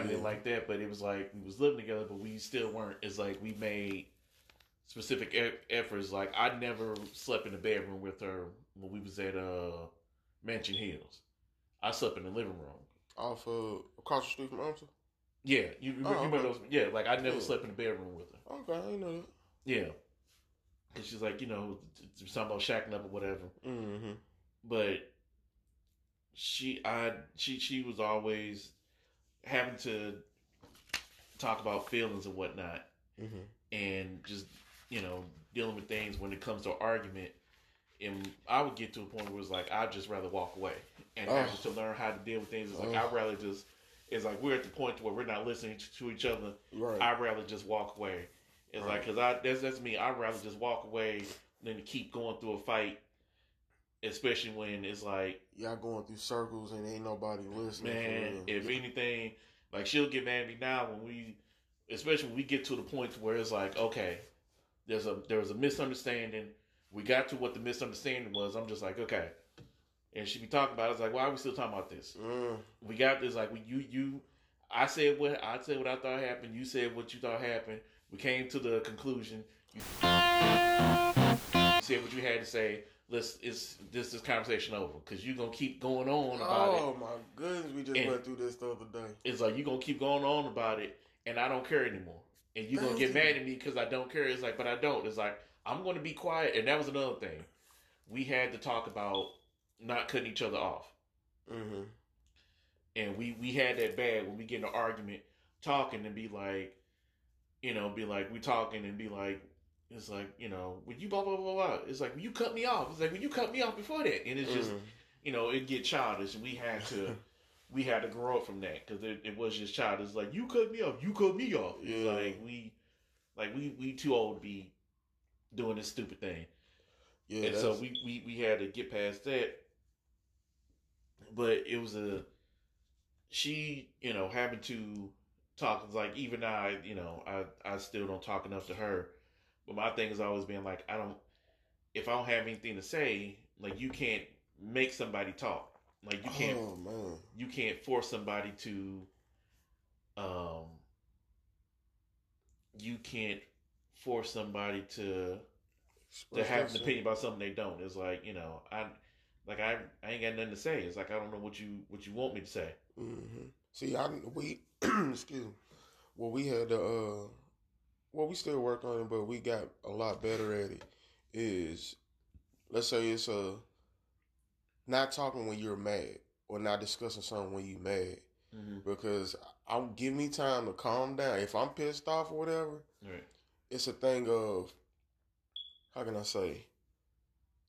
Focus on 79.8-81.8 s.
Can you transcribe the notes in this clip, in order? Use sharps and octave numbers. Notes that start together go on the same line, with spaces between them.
F2 F4
E3 A3
E2
C3 G3 A#3
F2 F4